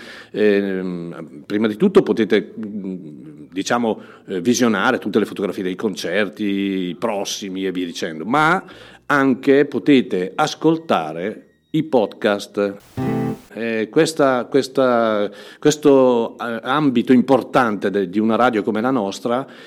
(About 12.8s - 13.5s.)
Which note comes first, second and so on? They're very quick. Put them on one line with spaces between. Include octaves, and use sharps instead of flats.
C3 E3 A3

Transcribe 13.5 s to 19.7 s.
Eh, questa, questa, questo eh, ambito importante de, di una radio come la nostra,